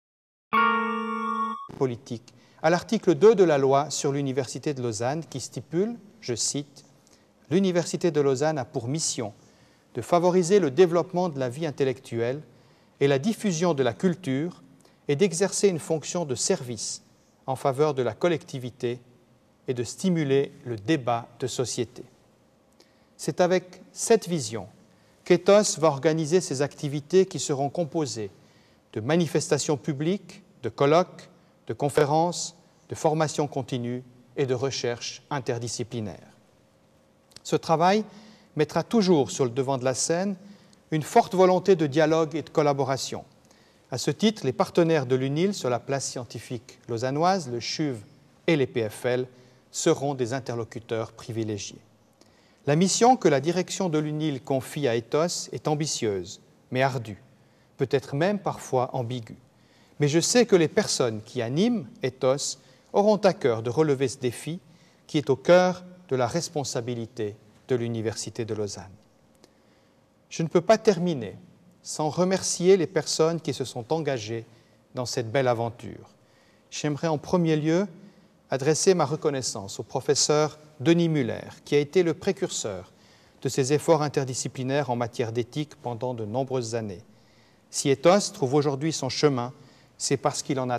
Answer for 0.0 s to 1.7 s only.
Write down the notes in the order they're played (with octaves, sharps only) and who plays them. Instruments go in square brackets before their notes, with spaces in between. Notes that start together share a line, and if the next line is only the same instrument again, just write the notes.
[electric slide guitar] A3 A#4 [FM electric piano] C#6 D6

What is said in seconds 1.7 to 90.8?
politiques à l'article 2 de la loi sur l'Université de Lausanne qui stipule, je cite, L'Université de Lausanne a pour mission de favoriser le développement de la vie intellectuelle et la diffusion de la culture et d'exercer une fonction de service en faveur de la collectivité et de stimuler le débat de société. C'est avec cette vision qu'Ethos va organiser ses activités qui seront composées de manifestations publiques, de colloques, de conférences, de formations continues et de recherches interdisciplinaires. Ce travail mettra toujours sur le devant de la scène une forte volonté de dialogue et de collaboration. À ce titre, les partenaires de l'UNIL sur la place scientifique lausannoise, le CHUV et les PFL, seront des interlocuteurs privilégiés. La mission que la direction de l'UNIL confie à Ethos est ambitieuse, mais ardue, peut-être même parfois ambiguë. Mais je sais que les personnes qui animent Ethos auront à cœur de relever ce défi qui est au cœur de la responsabilité de l'Université de Lausanne. Je ne peux pas terminer sans remercier les personnes qui se sont engagées dans cette belle aventure. J'aimerais en premier lieu adresser ma reconnaissance au professeur Denis Muller, qui a été le précurseur de ces efforts interdisciplinaires en matière d'éthique pendant de nombreuses années. Si Ethos trouve aujourd'hui son chemin, c'est parce qu'il en a